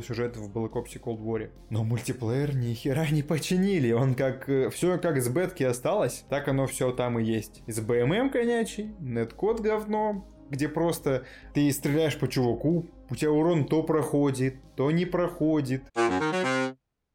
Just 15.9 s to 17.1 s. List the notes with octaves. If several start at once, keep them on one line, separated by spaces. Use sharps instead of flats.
A#2
F#2
D#3
F#3
C3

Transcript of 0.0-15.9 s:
сюжет в Black Ops Cold War. Но мультиплеер ни хера не починили, он как, э, все как с бетки осталось, так оно все там и есть. Из BMM конячий, неткод говно, где просто ты стреляешь по чуваку, у тебя урон то проходит, то не проходит,